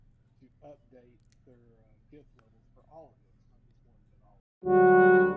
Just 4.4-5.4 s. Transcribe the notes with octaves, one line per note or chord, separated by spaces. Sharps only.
D2 D3 F#3 G3 F#4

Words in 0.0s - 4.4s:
to update their uh, gift levels for all of us, not just one, but all